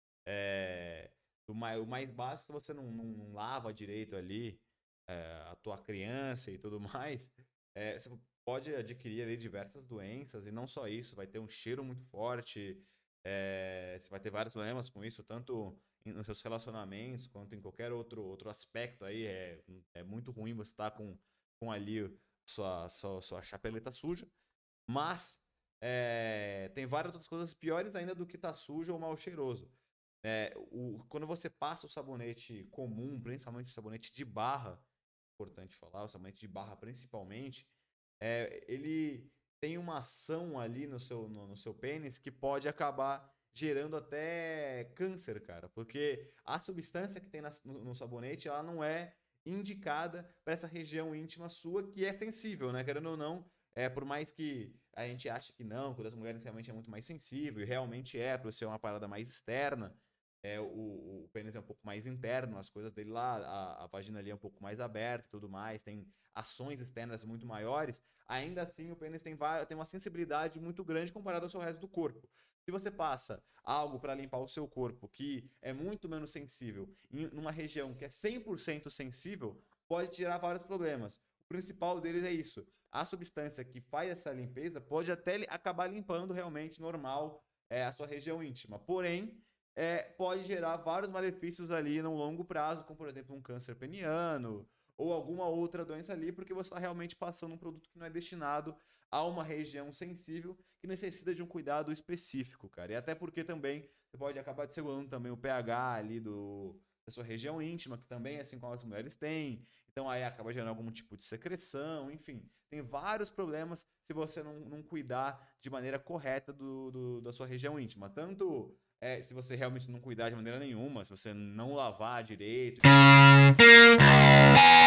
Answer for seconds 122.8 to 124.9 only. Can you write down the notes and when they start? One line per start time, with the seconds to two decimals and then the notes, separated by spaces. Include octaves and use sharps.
122.85 C#3
123.60 A#3
124.00 C#2
124.55 B3 G#5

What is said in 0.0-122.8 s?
é, o, mais, o mais básico, você não, não, não lava direito ali é, a tua criança e tudo mais, é, você pode adquirir ali diversas doenças, e não só isso, vai ter um cheiro muito forte, é, você vai ter vários problemas com isso, tanto nos seus relacionamentos quanto em qualquer outro, outro aspecto aí. É, é muito ruim você estar tá com, com ali sua, sua, sua chapeleta suja. Mas é, tem várias outras coisas piores ainda do que estar tá sujo ou mal cheiroso. É, o, quando você passa o sabonete comum, principalmente o sabonete de barra, importante falar, o sabonete de barra principalmente, é, ele tem uma ação ali no seu, no, no seu pênis que pode acabar gerando até câncer, cara. Porque a substância que tem na, no, no, sabonete, ela não é indicada para essa região íntima sua que é sensível, né? Querendo ou não, é, por mais que a gente ache que não, que as mulheres realmente é muito mais sensível, e realmente é, por ser uma parada mais externa, é, o, o pênis é um pouco mais interno, as coisas dele lá, a, a vagina ali é um pouco mais aberta e tudo mais, tem ações externas muito maiores, ainda assim o pênis tem, tem uma sensibilidade muito grande comparado ao seu resto do corpo. Se você passa algo para limpar o seu corpo que é muito menos sensível em uma região que é 100% sensível, pode gerar vários problemas. O principal deles é isso. A substância que faz essa limpeza pode até acabar limpando realmente normal é, a sua região íntima. Porém, é, pode gerar vários malefícios ali no longo prazo, como por exemplo um câncer peniano ou alguma outra doença ali, porque você está realmente passando um produto que não é destinado a uma região sensível que necessita de um cuidado específico, cara. E até porque também você pode acabar desregulando também o pH ali do, da sua região íntima, que também, assim como as mulheres têm. Então aí acaba gerando algum tipo de secreção, enfim. Tem vários problemas se você não, não cuidar de maneira correta do, do da sua região íntima. Tanto é, se você realmente não cuidar de maneira nenhuma, se você não lavar direito